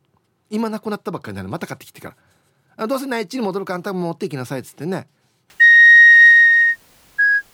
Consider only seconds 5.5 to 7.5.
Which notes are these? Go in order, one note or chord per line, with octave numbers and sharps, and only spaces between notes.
A#6
G#6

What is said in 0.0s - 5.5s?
今なくなったばっかりなのまた買ってきてから。どうせ内地に戻る簡単持っていきなさいっつってね。